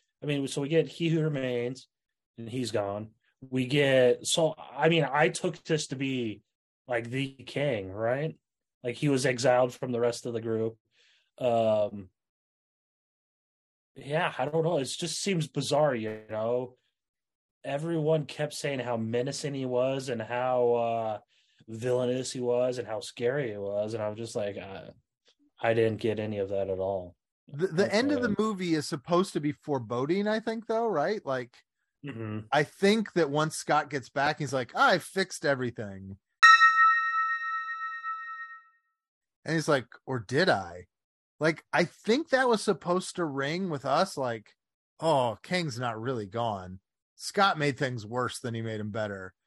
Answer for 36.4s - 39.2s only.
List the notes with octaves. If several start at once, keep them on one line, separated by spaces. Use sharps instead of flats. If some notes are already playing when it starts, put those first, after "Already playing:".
E6 A#6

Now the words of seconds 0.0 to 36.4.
I mean, so we get He Who Remains, and he's gone. We get so I mean, I took this to be like the king, right? Like he was exiled from the rest of the group. Um yeah, I don't know. It just seems bizarre, you know. Everyone kept saying how menacing he was and how uh villainous he was and how scary he was, and I was just like, uh, I didn't get any of that at all. The, the end of the movie is supposed to be foreboding, I think, though, right? Like, Mhm. I think that once Scott gets back, he's like, I fixed everything.